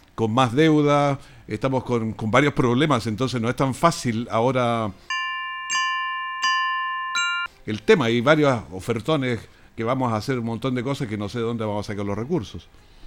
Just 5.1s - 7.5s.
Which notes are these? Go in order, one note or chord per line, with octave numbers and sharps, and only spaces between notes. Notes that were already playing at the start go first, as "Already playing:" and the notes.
Already playing: C6 A6 D7 F7
C6 A6 D7 F7
C6 A6 D7 F7
F6 D7 F7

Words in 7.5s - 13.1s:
el tema. Hay varios ofertones que vamos a hacer un montón de cosas que no sé dónde vamos a sacar los recursos.